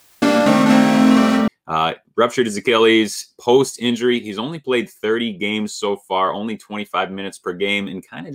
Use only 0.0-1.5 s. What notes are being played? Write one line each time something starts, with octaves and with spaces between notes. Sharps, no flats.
G3 A#3 D4
D4
D#3 A3 C4
D4
A3 A#3 C4
F2
G3